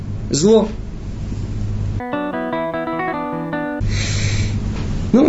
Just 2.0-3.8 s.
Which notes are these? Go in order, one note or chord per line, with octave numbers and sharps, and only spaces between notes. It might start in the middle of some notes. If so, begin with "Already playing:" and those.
Already playing: B3
F#3 D4
B3 E4
E3 E4
B3 E4
E4
E3
F#4
E4
B3 D4
E3
B3 D4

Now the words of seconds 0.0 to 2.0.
зло.